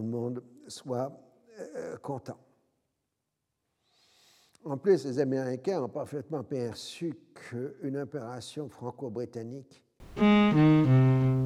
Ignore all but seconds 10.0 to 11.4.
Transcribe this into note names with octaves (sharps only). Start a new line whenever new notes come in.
G#3
D#3
C3